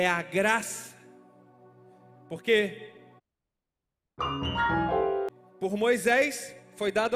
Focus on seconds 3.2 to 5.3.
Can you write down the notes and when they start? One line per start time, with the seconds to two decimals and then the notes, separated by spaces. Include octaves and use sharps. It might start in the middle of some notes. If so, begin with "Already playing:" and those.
4.18 C#3 B4 D6 F7
4.41 B1 F7 F#7
4.55 A#5 C#6 F6 G#6 A#6
4.69 B1 E3 G#5
4.87 G4 A4 B4 C5 E5 F5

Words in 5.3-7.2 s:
por Moisés foi dado